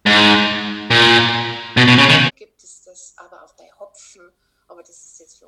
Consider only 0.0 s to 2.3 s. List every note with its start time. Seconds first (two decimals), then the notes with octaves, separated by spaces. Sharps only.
0.06 G#2
0.91 A#2
1.77 B2
1.88 B2
1.98 C#3
2.09 D#3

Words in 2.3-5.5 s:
gibt es das, aber auch bei Hopfen. Aber das ist jetzt für